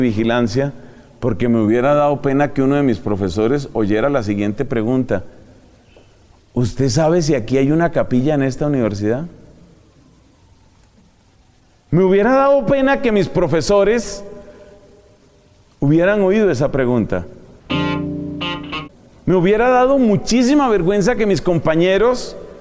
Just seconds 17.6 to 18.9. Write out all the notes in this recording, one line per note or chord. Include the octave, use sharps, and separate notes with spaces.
F2 D3 F3 G3
F3
D#3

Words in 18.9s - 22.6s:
Me hubiera dado muchísima vergüenza que mis compañeros,